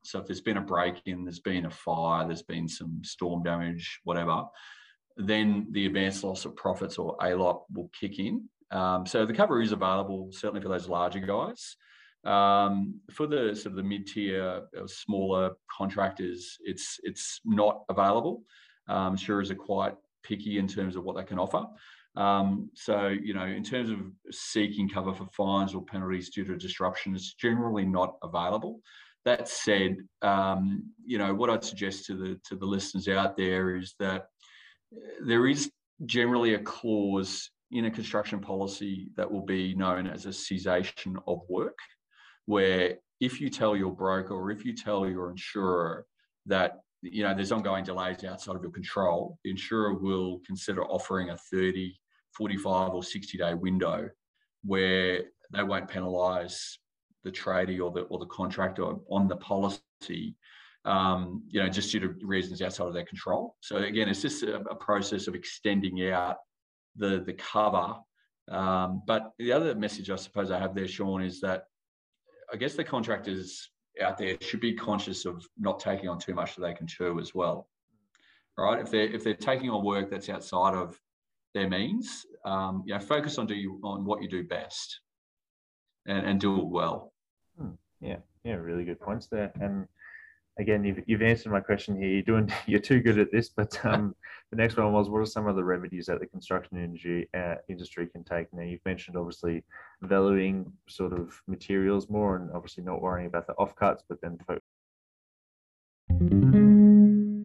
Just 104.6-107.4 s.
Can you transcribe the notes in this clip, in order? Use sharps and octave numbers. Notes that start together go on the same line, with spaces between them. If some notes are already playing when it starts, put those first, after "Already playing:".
F2
F3
G2
C3
G#3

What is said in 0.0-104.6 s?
So, if there's been a break in, there's been a fire, there's been some storm damage, whatever then the advanced loss of profits or ALOP will kick in. Um, so the cover is available certainly for those larger guys. Um, for the sort of the mid tier, uh, smaller contractors, it's it's not available. Um, insurers are quite picky in terms of what they can offer. Um, so, you know, in terms of seeking cover for fines or penalties due to disruption, it's generally not available. That said, um, you know, what I'd suggest to the to the listeners out there is that there is generally a clause in a construction policy that will be known as a cessation of work, where if you tell your broker or if you tell your insurer that you know there's ongoing delays outside of your control, the insurer will consider offering a 30, 45 or 60 day window where they won't penalise the tradie or the or the contractor on the policy um, you know, just due to reasons outside of their control. So again, it's just a, a process of extending out the the cover. Um, but the other message I suppose I have there, Sean, is that I guess the contractors out there should be conscious of not taking on too much that they can chew as well. Right? If they're if they're taking on work that's outside of their means, um, you know, focus on do you on what you do best, and, and do it well. Hmm. Yeah, yeah, really good points there. And again, you've, you've answered my question here. You're doing, you're too good at this. But um, the next one was, what are some of the remedies that the construction industry uh, industry can take? Now, you've mentioned obviously valuing sort of materials more, and obviously not worrying about the offcuts, but then